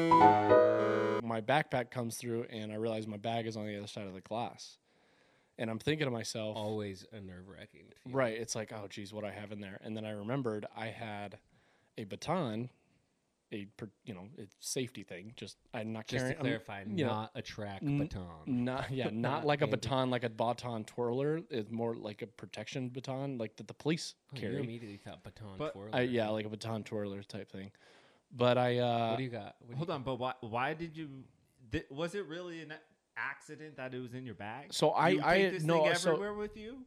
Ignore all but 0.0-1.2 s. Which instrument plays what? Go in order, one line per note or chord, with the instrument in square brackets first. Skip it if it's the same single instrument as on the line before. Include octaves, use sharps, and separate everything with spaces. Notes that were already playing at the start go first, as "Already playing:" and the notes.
Already playing: [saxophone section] E3
[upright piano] B5
[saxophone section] G#2 [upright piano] F#5 A5
[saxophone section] A2 [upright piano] B4 D#5
[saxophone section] G#3